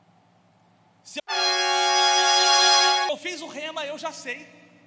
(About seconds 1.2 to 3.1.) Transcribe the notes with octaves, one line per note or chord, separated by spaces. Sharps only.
F#4 G4 C#5 F5 G#5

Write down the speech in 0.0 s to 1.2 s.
Se